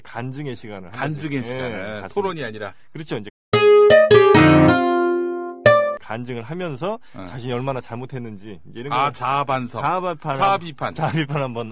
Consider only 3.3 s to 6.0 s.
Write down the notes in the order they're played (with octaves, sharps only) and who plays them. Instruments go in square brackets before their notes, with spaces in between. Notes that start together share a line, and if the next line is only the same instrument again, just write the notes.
[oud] G#4
D5 D#5
G4 G#4
F2 D3 D#4
F4
D5